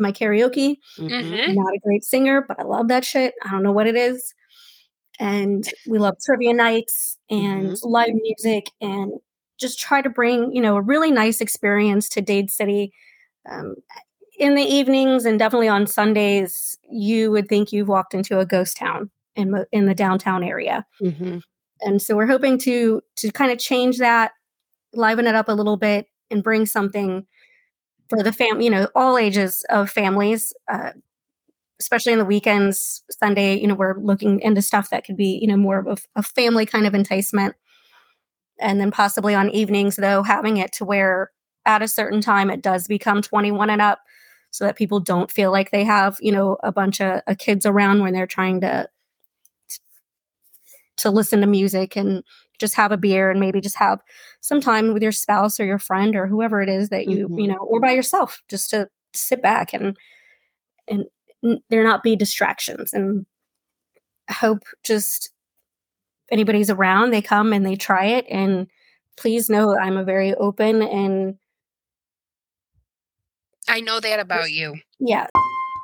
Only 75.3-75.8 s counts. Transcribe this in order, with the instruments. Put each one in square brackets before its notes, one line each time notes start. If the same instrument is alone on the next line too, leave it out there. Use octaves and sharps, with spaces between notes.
[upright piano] C6